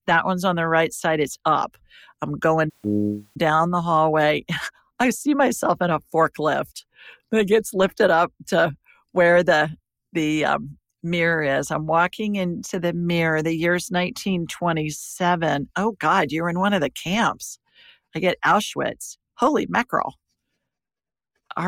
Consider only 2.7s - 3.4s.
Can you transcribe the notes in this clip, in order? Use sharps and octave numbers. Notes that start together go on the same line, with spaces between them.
G#2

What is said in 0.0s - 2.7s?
That one's on the right side. It's up. I'm going